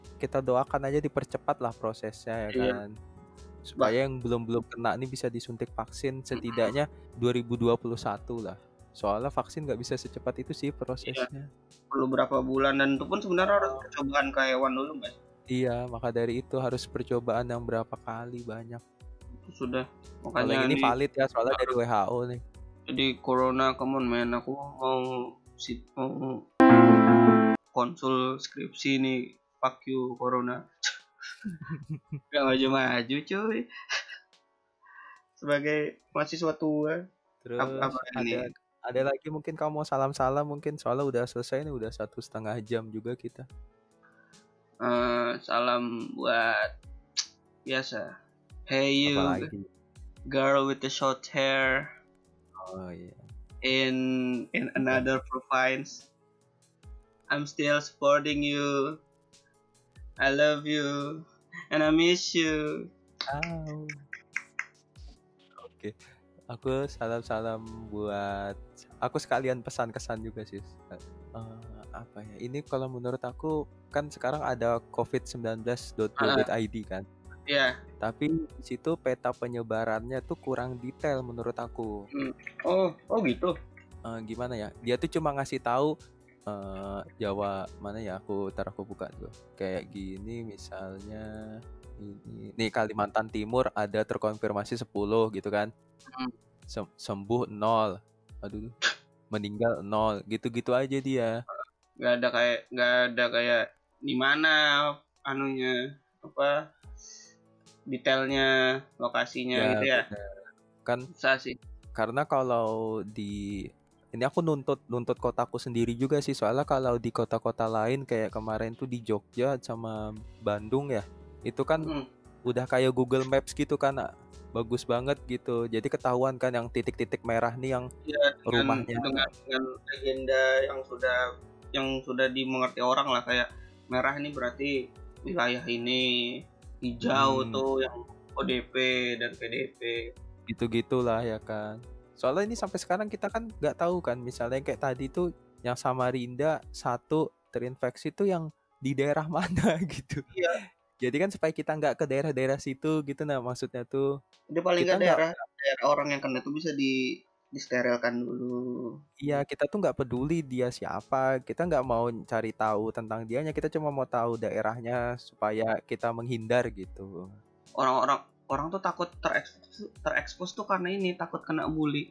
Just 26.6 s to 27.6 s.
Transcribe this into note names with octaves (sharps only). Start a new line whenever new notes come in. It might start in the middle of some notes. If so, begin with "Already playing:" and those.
Already playing: C4 E4
A#2
A3
A#2
A3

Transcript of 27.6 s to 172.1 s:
konsul skripsi nih fuck you corona. Gak maju maju cuy. Sebagai mahasiswa tua. Terus Apa- apa ini? ada ada lagi mungkin kamu mau salam-salam mungkin? Soalnya udah selesai nih udah satu setengah jam juga kita. Eh, salam buat biasa. Hey you. Apalagi girl with the short hair oh iya in in another province I'm still supporting you I love you and I miss you Au. Oke, aku salam-salam buat aku sekalian pesan kesan juga sih. Eh, apa ya? Ini kalau menurut aku kan sekarang ada covid19.go.id kan. Ya Tapi di situ peta penyebarannya tuh kurang detail menurut aku. oh oh gitu Eh, gimana ya? Dia tuh cuma ngasih tahu eh, Jawa mana ya? Aku ntar aku buka tuh. Kayak gini misalnya ini nih Kalimantan Timur ada terkonfirmasi 10 gitu kan. Hmm. Sem- sembuh 0. Aduh. Meninggal 0. Gitu-gitu aja dia. nggak ada kayak nggak ada kayak di mana anunya apa detailnya lokasinya Ya, gitu ya. Kan bisa sih. karena kalau di ini aku nuntut nuntut kotaku sendiri juga sih. Soalnya kalau di kota-kota lain kayak kemarin tuh di Jogja sama Bandung ya itu kan Hmm. udah kayak Google Maps gitu kan bagus banget gitu. Jadi ketahuan kan yang titik-titik merah nih yang ya dengan, Rumahnya. dengan dengan legenda yang sudah yang sudah dimengerti orang lah. Kayak merah ini berarti wilayah ini hijau Hmm. tuh yang ODP dan PDP gitu gitulah ya kan soalnya ini sampai sekarang kita kan nggak tahu kan misalnya kayak tadi tuh yang Samarinda satu terinfeksi tuh yang di daerah mana gitu Iya. jadi kan supaya kita nggak ke daerah-daerah situ gitu nah maksudnya tuh Jadi paling nggak daerah daerah orang yang kena itu bisa di disterilkan dulu. Iya, kita tuh nggak peduli dia siapa, kita nggak mau cari tahu tentang dianya, kita cuma mau tahu daerahnya supaya kita menghindar gitu. Orang-orang orang tuh takut terekspos terekspos tuh karena ini takut kena bully.